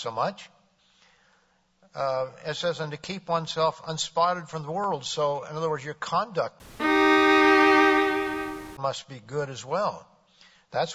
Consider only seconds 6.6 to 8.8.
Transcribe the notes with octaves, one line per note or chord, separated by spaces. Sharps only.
D#4 G4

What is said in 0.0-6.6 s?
so much. Uh, it says, and to keep oneself unspotted from the world. So, in other words, your conduct